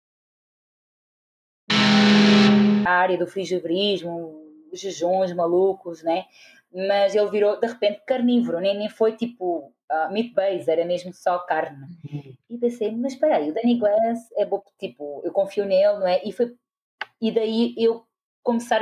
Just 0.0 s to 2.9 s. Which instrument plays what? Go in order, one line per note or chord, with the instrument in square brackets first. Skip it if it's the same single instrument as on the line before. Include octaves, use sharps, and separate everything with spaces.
[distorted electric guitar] C3 E3 [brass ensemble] G#3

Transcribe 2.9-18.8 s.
área do frigiverismo, jejuns malucos, né? Mas ele virou, de repente, carnívoro, nem, nem foi tipo uh, meat-based, era mesmo só carne. Uhum. E pensei, mas espera aí, o Danny Glass é bom, tipo, eu confio nele, não é? E, foi, e daí eu começar